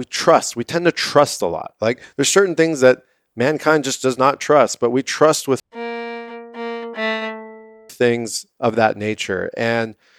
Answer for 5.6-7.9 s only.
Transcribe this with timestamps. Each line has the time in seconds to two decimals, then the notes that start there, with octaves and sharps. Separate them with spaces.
5.74 A#3
6.55 A#3
6.95 A3